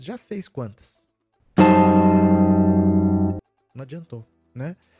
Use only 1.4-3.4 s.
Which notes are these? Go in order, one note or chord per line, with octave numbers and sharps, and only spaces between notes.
F#2 G3 D#4 C5 A5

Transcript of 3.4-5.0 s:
Não adiantou. Né?